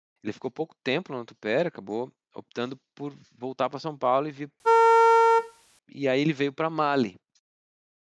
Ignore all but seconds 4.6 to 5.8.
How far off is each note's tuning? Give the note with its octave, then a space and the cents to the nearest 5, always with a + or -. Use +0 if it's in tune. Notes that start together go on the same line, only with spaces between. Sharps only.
A#4 -35